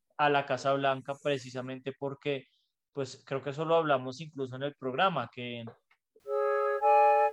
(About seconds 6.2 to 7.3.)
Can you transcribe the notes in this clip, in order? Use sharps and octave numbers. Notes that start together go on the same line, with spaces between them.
G#4 C#5 E6
A4 D5 G#5